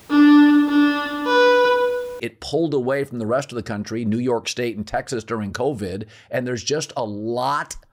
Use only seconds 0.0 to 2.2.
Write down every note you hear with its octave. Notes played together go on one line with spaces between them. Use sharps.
D4
D4
B4